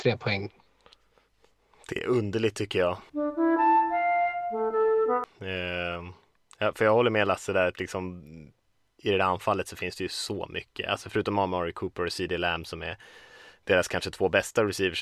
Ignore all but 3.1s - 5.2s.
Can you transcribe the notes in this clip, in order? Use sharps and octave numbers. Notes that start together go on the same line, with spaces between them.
D4
E4
A5
F5
A3
A4
B3